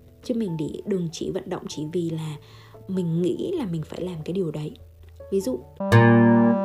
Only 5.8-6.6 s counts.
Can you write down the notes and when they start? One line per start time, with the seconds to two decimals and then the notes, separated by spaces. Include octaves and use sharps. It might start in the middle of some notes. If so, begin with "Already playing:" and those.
Already playing: G3
5.92 A#2